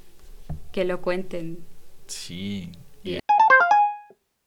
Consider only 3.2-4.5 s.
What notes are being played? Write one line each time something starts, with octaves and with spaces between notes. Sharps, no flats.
G#5
A5
C5
F5
G#5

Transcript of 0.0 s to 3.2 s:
que lo cuenten, Sí. Y Bien.